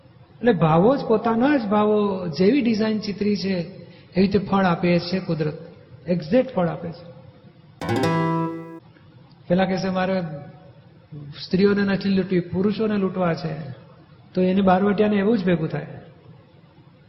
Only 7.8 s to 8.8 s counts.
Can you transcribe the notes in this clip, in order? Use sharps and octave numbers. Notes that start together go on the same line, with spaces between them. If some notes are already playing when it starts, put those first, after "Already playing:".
E2
A#2
C3
E3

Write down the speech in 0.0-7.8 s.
એટલે ભાવો જ પોતાના જ ભાવો, જેવી ડિઝાઇન ચિત્રી છે એવી રીતે ફળ આપે છે કુદરત. એક્ઝેક્ટ ફળ આપે છે.